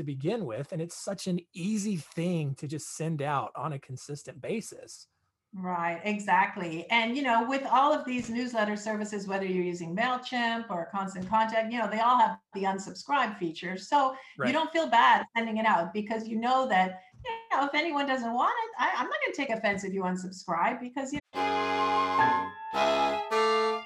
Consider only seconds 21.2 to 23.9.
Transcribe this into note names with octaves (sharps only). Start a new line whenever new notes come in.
F#2 G#4 C6
A5 G#6
C#2 G#4 E5 G#5
A3 F5 D6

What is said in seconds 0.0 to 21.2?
begin with. And it's such an easy thing to just send out on a consistent basis. Right, exactly. And, you know, with all of these newsletter services, whether you're using MailChimp or Constant Contact, you know, they all have the unsubscribe feature. So right. you don't feel bad sending it out because you know that, you know, if anyone doesn't want it, I, I'm not going to take offense if you unsubscribe because, you